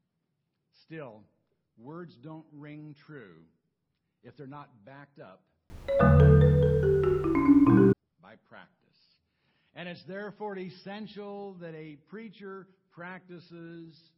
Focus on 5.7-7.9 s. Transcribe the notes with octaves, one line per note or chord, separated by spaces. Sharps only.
C#5
E2 D3 F#3 A3 B4
A4
B4
A4
G4
F#4
E4
C#4
D4
B2 G3 E4
G4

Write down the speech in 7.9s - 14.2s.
by practice. And it's therefore essential that a preacher practices